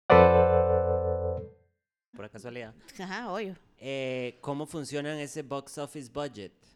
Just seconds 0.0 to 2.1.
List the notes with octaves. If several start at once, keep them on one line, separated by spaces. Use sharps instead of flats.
F2 A4 B4 C5 D5 F#5